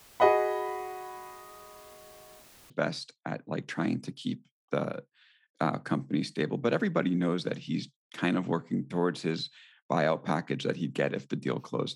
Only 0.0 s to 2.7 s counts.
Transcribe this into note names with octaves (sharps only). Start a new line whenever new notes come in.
F#4 G#4 D#5 F#5 B5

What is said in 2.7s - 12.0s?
best at like trying to keep the uh, company stable, but everybody knows that he's kind of working towards his buyout package that he'd get if the deal closed